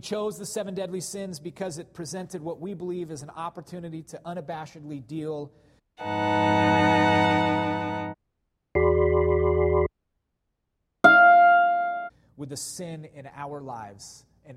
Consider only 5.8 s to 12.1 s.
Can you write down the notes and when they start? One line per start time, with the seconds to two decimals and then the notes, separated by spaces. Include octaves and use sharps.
6.04 F2 G#2 D#4 B4 F#5 A5
8.75 E2 F#4 G#4 D5 B5 C6
11.04 F5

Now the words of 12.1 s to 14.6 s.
with the sin in our lives and